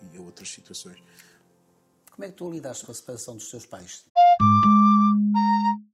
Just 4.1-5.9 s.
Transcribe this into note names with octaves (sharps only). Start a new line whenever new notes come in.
F5
G#2 D6
G#3
A#5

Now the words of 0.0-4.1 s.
e, a outras situações. Como é que tu lidaste com a separação dos teus pais?